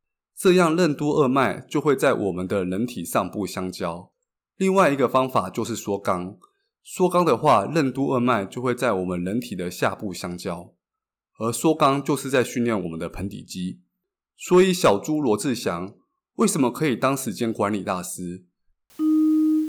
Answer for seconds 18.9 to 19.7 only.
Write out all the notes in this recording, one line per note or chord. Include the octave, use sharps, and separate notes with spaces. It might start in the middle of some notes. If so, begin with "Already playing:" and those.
D#4